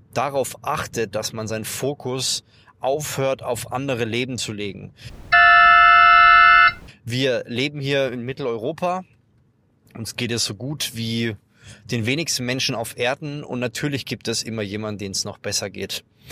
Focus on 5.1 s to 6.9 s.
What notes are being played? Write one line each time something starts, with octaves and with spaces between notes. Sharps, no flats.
F5 E6 F#6 A6